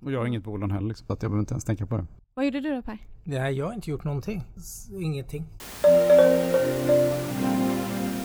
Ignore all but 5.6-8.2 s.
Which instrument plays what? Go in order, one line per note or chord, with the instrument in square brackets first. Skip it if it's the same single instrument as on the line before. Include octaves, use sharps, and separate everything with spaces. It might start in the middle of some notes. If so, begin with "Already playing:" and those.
[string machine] F3 C4 A#4 [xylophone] D5
[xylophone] D5
C5
[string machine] F2 C3 F3 D4 [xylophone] C5
[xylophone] D5
[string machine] A#2 G3 C4 F4